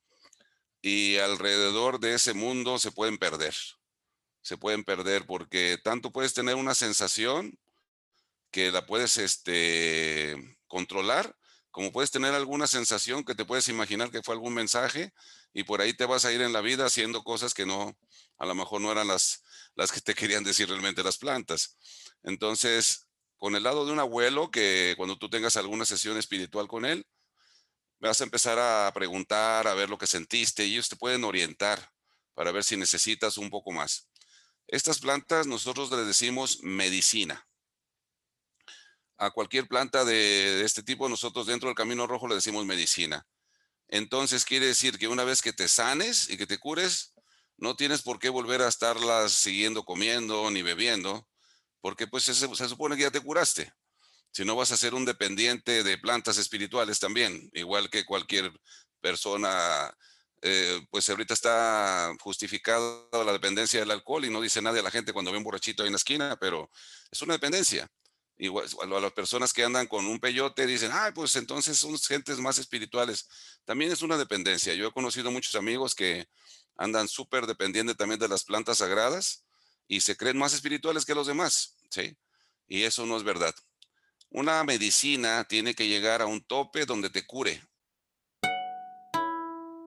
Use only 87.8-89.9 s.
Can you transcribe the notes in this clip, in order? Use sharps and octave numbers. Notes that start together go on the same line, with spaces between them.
F#5
E4